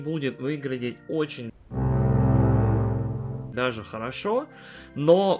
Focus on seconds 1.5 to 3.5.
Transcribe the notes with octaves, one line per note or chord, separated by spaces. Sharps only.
C2 A2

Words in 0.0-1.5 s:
будет выглядеть очень